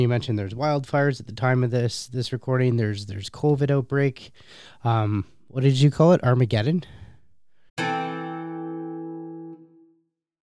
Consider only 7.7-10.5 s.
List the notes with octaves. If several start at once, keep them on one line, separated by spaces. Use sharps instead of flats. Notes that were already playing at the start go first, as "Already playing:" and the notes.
E3 C4 A4